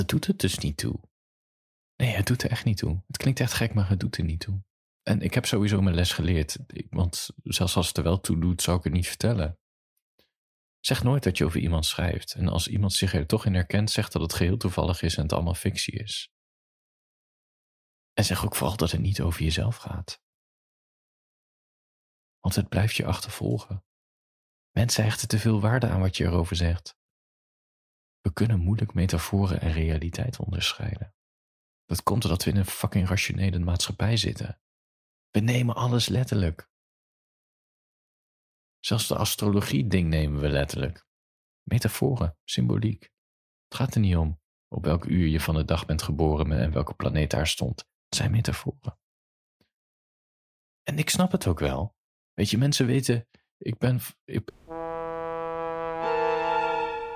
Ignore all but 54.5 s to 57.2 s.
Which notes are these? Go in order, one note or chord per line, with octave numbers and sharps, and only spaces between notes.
E3
A#4 A5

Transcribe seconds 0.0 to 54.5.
het doet het dus niet toe. Nee, het doet er echt niet toe. Het klinkt echt gek, maar het doet er niet toe. En ik heb sowieso mijn les geleerd, want zelfs als het er wel toe doet, zou ik het niet vertellen. Zeg nooit dat je over iemand schrijft. En als iemand zich er toch in herkent, zeg dat het geheel toevallig is en het allemaal fictie is. En zeg ook vooral dat het niet over jezelf gaat. Want het blijft je achtervolgen. Mensen hechten te veel waarde aan wat je erover zegt. We kunnen moeilijk metaforen en realiteit onderscheiden. Dat komt doordat we in een fucking rationele maatschappij zitten. We nemen alles letterlijk. Zelfs de astrologie-ding nemen we letterlijk. Metaforen, symboliek. Het gaat er niet om op welk uur je van de dag bent geboren en welke planeet daar stond. Het zijn metaforen. En ik snap het ook wel. Weet je, mensen weten, ik ben, ik,